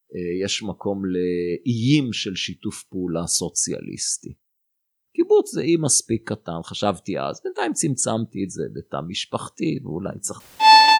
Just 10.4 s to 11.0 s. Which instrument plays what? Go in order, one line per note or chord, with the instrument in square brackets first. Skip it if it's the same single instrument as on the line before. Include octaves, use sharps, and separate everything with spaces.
[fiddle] A5